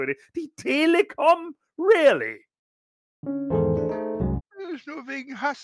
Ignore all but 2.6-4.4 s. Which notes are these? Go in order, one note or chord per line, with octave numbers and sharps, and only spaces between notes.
D3 C#4
E2 G#2 D#3 G#4 A4 C5
E3 A3 D4
A3 D#4
C2 F#2 F#3 G#3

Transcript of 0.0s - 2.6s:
würde. Die Telekom? Really?